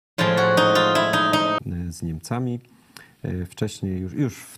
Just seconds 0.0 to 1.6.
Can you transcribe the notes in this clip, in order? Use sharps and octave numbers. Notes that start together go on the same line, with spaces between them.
A2 F3 G#3 C4 F4
F#4
D#4
F4
E4
D#4
D#4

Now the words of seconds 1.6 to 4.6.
e, z Niemcami. E, Wcześniej już, już w